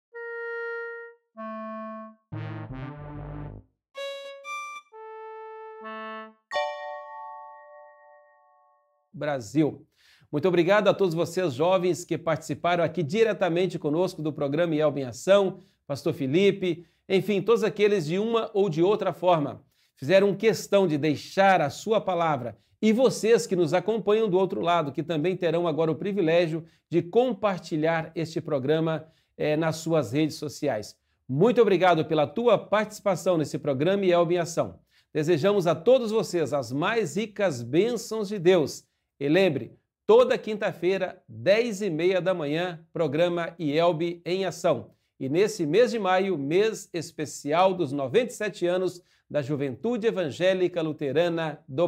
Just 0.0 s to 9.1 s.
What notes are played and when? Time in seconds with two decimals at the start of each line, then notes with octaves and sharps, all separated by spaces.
0.15 A#4
1.38 A3
2.32 A2 D#3
2.69 D#1 C3
2.82 D3
2.97 F#1
3.13 G#1
3.96 C#5
4.45 D6
4.94 A4
5.83 A3
6.51 D5 F#5 A5 C#6 A#6